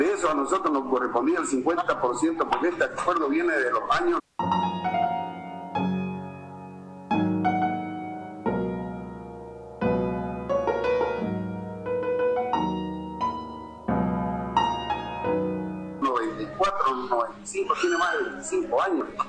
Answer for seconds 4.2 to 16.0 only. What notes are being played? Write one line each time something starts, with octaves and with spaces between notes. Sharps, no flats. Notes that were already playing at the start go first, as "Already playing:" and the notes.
F#2 F3 A#5
A#5
G#5
F#5
F5
F#5
F#2 C#3 F#3 G#5
G#2 D#3 F#3 G#5
F#5
F#5
C#2 B2 F#3 A#4
C#2 B2 F#3 B4
C#5
A#4
B4
A#4
G#2 F#3
B4
B4
B4
F#5
D#2 D#3 F#3 A#5
B5
C#2 B2 F#3
A#5
G#5
F#2 D#3 F#3 B4